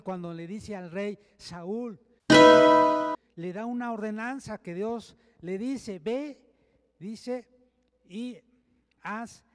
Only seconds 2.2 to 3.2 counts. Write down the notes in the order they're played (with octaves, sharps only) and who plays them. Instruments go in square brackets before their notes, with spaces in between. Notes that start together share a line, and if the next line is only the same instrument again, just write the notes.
[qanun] D#4 B4 E5